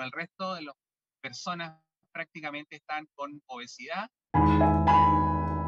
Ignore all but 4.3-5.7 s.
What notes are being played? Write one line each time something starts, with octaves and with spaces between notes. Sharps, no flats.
E2 D#3 G#3 G#5 B5
E5 G#5
G#5 B5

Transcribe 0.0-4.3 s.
El resto de las personas prácticamente están con obesidad